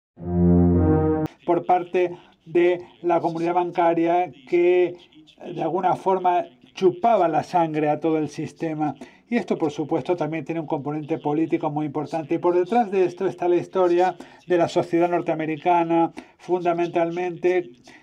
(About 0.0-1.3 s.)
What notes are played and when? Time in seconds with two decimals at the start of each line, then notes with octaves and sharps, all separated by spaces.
0.18 F2
0.78 D#3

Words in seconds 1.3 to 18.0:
por parte de la comunidad bancaria que de alguna forma chupaba la sangre a todo el sistema. Y esto, por supuesto, también tiene un componente político muy importante. Y por detrás de esto está la historia de la sociedad norteamericana, fundamentalmente,